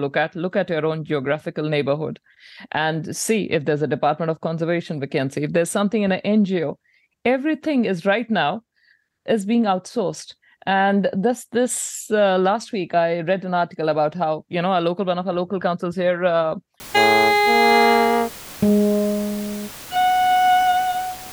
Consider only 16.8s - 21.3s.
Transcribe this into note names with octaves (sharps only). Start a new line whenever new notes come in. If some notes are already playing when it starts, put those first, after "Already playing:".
A2 G#4
A#3
G#3
F#5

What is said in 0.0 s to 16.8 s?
look at. Look at your own geographical neighborhood and see if there's a Department of Conservation vacancy, if there's something in an NGO. Everything is right now is being outsourced And this this uh, last week, I read an article about how you know a local one of our local councils here, uh,